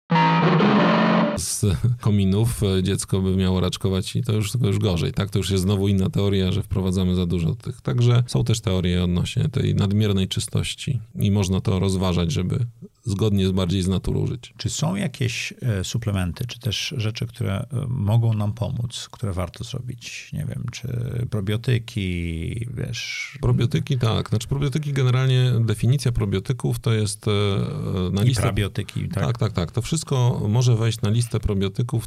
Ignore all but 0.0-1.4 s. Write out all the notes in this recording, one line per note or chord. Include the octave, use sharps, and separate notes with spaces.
E3 A#5
D#3 F3 F#3
C3 G3 G#3 F4 G#4 A4
D3 F3 A3 D5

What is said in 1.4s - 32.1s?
z kominów e, dziecko by miało raczkować i to już, to już gorzej, tak, to już jest znowu inna teoria, że wprowadzamy za dużo tych. Także są też teorie odnośnie tej nadmiernej czystości i można to rozważać, żeby zgodnie z bardziej z naturą żyć. Czy są jakieś e, suplementy, czy też rzeczy, które e, mogą nam pomóc, które warto zrobić? Nie wiem, czy probiotyki, wiesz... Probiotyki, tak. Znaczy probiotyki generalnie, definicja probiotyków to jest e, na I listę... probiotyki, tak? Tak, tak, tak. To wszystko może wejść na listę probiotyków,